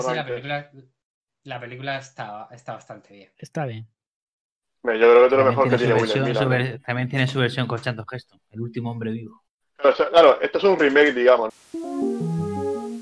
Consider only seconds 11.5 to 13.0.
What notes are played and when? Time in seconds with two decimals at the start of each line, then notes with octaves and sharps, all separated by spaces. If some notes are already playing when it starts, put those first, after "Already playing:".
11.74 E4
11.84 C#4 F4
12.02 A#3 G4
12.20 E3 G#4
12.38 G2
12.56 C#4
12.74 A#3